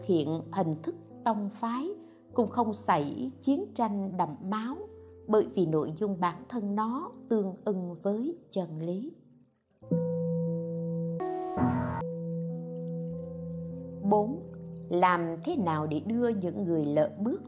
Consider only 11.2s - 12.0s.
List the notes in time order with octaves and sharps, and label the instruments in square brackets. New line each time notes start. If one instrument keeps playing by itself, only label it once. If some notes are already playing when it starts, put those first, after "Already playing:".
Already playing: [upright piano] E3 [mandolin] F#4
[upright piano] F#1 E2 B2